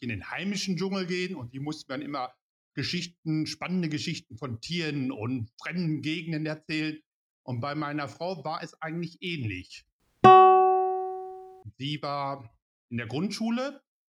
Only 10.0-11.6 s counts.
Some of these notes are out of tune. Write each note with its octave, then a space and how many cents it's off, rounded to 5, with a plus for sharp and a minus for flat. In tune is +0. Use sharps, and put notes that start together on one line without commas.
F#4 +25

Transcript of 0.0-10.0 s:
in den heimischen Dschungel gehen und die musste dann immer Geschichten, spannende Geschichten von Tieren und fremden Gegenden erzählen. Und bei meiner Frau war es eigentlich ähnlich.